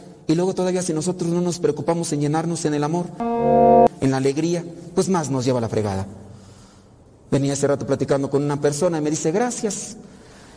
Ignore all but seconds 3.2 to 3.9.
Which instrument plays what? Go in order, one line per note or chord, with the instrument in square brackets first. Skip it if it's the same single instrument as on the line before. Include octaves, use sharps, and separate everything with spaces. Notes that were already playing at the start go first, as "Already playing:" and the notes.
Already playing: [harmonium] A#3
D2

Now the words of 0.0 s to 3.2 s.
Y luego todavía si nosotros no nos preocupamos en llenarnos en el amor,